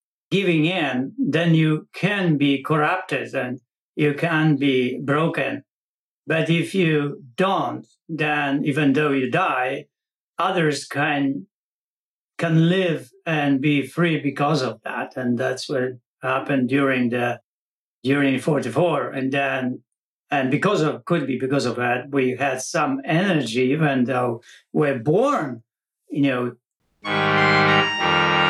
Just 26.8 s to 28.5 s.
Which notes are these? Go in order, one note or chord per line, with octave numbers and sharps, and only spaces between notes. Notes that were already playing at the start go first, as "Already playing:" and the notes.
G#2 D#3 G3 C#6
C6
A#5
F2 D#3 G3